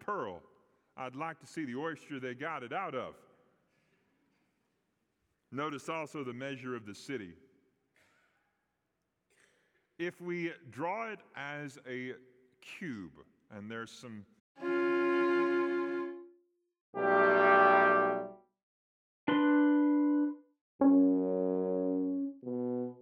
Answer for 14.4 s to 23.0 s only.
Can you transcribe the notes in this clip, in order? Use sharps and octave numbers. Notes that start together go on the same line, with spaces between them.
C#4 F4
B1 G3 A3 G4
D4 B4 C6
F#2 C#4
B2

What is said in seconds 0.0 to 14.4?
pearl. I'd like to see the oyster they got it out of. Notice also the measure of the city. If we draw it as a cube, and there's some